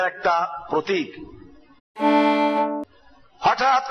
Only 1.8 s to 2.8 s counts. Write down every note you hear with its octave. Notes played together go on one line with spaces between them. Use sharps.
A3 D4